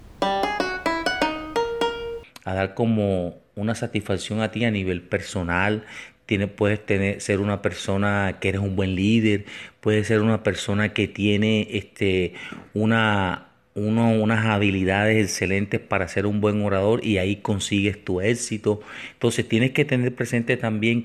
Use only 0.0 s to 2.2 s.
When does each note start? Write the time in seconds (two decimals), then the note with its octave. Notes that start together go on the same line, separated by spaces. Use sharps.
0.22 G3
0.43 G#4
0.60 F#4
0.86 E4
1.06 F#5
1.22 D#4
1.56 A#4
1.81 A#4